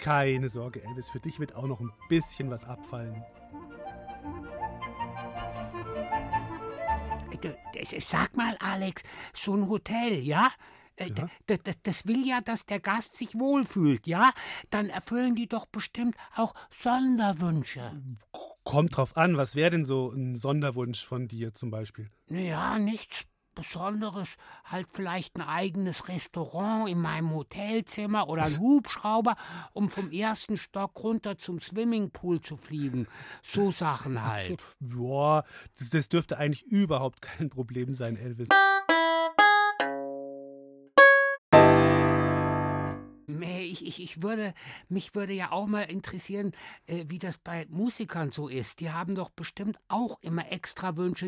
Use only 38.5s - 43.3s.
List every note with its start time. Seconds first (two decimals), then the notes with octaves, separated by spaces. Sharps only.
38.51 G4
38.89 E4
39.39 G#4
39.80 C#3
40.98 C#5
41.53 G1 E4 G4 D#5 A5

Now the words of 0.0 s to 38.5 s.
Keine Sorge, Elvis, für dich wird auch noch ein bisschen was abfallen. Äh, Sag mal, Alex, so ein Hotel, ja? Äh, d- Das will ja, dass der Gast sich wohlfühlt, ja? Dann erfüllen die doch bestimmt auch Sonderwünsche. Kommt drauf an, was wäre denn so ein Sonderwunsch von dir zum Beispiel? Naja, nichts Besonderes. Halt vielleicht ein eigenes Restaurant in meinem Hotelzimmer oder ein Hubschrauber, um vom ersten Stock runter zum Swimmingpool zu fliegen. So Sachen halt. Boah, das, das dürfte eigentlich überhaupt kein Problem sein, Elvis.